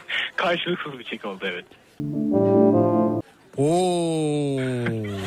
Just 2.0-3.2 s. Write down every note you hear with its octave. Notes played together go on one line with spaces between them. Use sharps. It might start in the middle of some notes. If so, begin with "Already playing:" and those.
Already playing: D3 A3
A3 D4
A2 G3
A3 D4 F4
A2 F3
A3 D4 F4